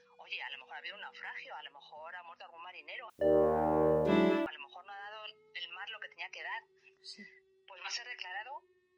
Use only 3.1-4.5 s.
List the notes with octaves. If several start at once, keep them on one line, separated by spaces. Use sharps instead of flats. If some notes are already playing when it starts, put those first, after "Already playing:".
D#2 D5
F#3 G#3 D4 E4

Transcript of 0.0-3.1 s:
oye, a lo mejor ha habido un naufragio, a lo mejor ha muerto algún marinero,